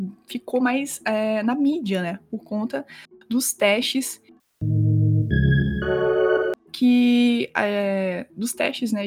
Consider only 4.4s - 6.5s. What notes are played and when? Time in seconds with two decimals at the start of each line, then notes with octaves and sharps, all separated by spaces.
4.61 A2 D#3
5.31 D2 C#3 F3 G#3 G#6
5.82 F#4 A4 C#5 D#5 F#6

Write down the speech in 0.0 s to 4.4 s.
ficou mais é, na mídia, né? Por conta dos testes